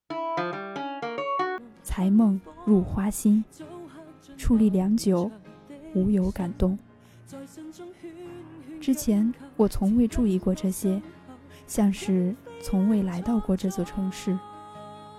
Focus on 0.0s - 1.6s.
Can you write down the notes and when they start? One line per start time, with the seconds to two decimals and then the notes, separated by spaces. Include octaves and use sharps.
0.10 E4
0.37 F3
0.53 G3
0.76 C#4
1.02 A#3
1.18 C#5
1.39 F#4